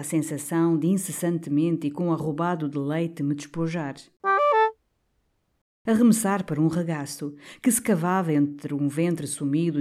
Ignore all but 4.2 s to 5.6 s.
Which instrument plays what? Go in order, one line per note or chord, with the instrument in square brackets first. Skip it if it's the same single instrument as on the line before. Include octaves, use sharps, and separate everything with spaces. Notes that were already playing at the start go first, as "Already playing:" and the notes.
[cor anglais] G4
D5
A4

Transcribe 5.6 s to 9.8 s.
arremessar para um regaço que se cavava entre um ventre sumido